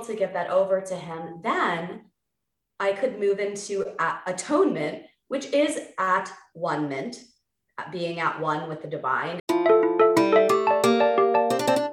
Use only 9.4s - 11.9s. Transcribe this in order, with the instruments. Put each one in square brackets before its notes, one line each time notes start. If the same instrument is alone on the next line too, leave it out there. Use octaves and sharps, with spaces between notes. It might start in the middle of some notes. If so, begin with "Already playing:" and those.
[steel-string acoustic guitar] F3 [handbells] E4
[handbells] A4 E5
E4
A4 E5
[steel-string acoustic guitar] G3 [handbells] E4
[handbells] A4 E5
[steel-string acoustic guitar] A3 [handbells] G4
[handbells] D5 A5
[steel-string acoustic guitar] A#3 [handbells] G4
[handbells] D5 A5
G4
D5 A5
[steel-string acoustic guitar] C4 [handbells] G4
[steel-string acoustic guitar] D4
[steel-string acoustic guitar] C4 [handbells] D5 A5
[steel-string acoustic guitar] D4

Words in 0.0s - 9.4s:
to give that over to him, then I could move into atonement, which is at one mint, being at one with the divine